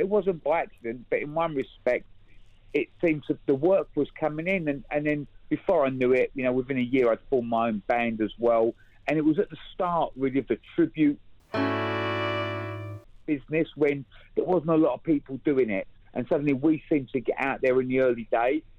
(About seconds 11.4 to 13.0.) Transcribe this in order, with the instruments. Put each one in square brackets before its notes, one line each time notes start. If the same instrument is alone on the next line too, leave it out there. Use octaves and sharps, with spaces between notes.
[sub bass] G#2 [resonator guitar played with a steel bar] A3 C#4 [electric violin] E4 F#4 [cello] D5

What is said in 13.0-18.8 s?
business when there wasn't a lot of people doing it, and suddenly we seemed to get out there in the early days.